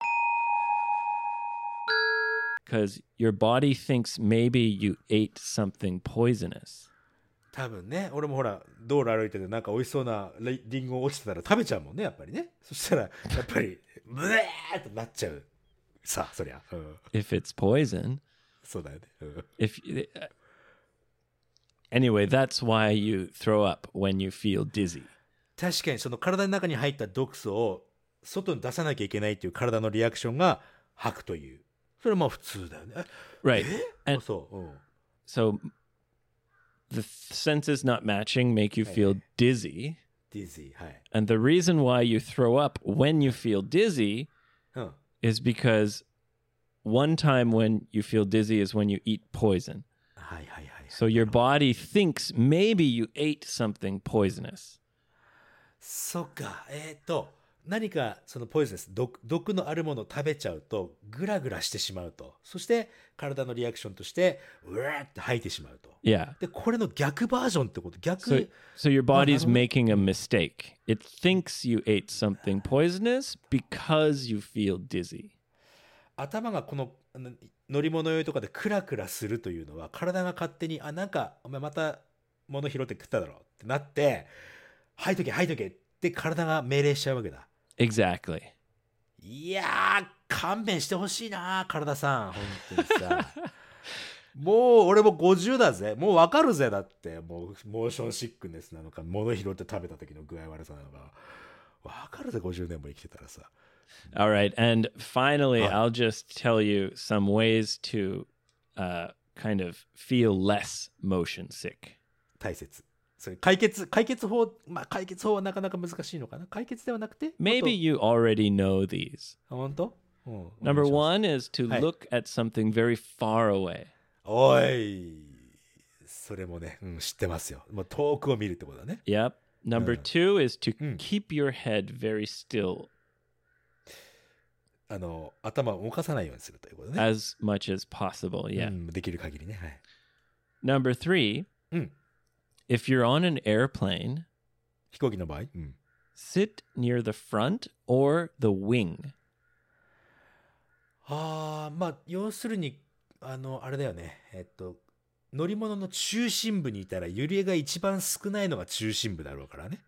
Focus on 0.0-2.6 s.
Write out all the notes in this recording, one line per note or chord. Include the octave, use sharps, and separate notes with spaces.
G#5 A#5 D#7
A4 F6 F#6 G#6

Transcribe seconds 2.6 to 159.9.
because your body thinks maybe you ate something poisonous. 多分ね、俺もほら、道路歩いててなんか美味しそうなリリンゴ落ちてたら食べちゃうもんね、やっぱりね。そしたら、やっぱり、 ブエーってなっちゃう。さあ、そりゃ。うん。If it's poison, そうだよね。うん。if uh, anyway, that's why you throw up when you feel dizzy. 確かにその体の中に入った毒素を外に出さなきゃいけないっていう体のリアクションが吐くという。それはまあ普通だよね。Right. え And そう。うん。so the th- senses not matching make you feel dizzy. ディズニー、はい。And the reason why you throw up when you feel dizzy うん。is because one time when you feel dizzy is when you eat poison. はいはいはい。So your body thinks maybe you ate something poisonous. そっか。えっ、と、何かそのポイズンです。毒毒のあるものを食べちゃうと、グラグラしてしまうと。そして、体のリアクションとして、うわーって吐いてしまうと。Yeah. で、これの逆バージョンってこと？逆、So, so your body's making a mistake. It thinks you ate something poisonous because you feel dizzy. 頭がこのあの乗り物酔いとかでクラクラするというのは、体が勝手に、あ、なんか、お前また物拾って食っただろってなって、吐いとけ吐いとけって体が命令しちゃうわけだ。Exactly. いやー、勘弁してほしいな、体さん。本当にさ。もう、俺も50だぜ。もうわかるぜ。だって、もう、モーションシックネスなのか、物拾って食べた時の具合悪さなのか。わかるぜ、50年も生きてたらさ。All right. And finally, I'll just tell you some ways to uh, kind of feel less motion sick. 大切。それ、解決、解決法、まあ、解決法はなかなか難しいのかな。解決ではなくて Maybe you already know these. あ本当うん。Number one is to look at something very far away. おい。それもね、うん、知ってますよ。もう遠くを見るってことだね。Yep. Number two is to keep your head very still あの、頭を動かさないようにするということね。as much as possible. う Yeah. ん、できる限りね。はい。Number three, Mm. If you're on an airplane, 飛行機の場合、うん、sit near the front or the wing. ああ、まあ、要するに、あの、あれだよね。えっと、乗り物の中心部にいたら、揺れが一番少ないのが中心部だろうからね。